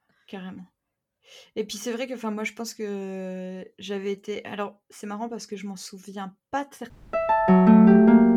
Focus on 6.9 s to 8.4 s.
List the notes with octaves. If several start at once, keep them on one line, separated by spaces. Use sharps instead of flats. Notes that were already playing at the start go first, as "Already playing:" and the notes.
E5
A5
F#3
A3
G4
A#3